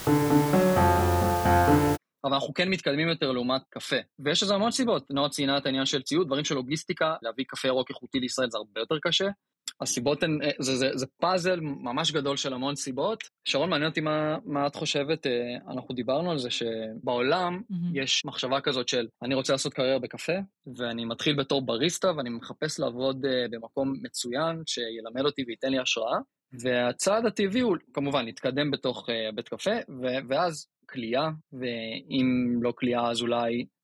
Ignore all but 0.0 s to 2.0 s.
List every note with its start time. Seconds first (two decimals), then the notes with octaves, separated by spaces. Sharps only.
0.07 D3
0.30 D3
0.53 F#3
0.76 F2
0.99 F2
1.22 F2
1.45 F2
1.68 D3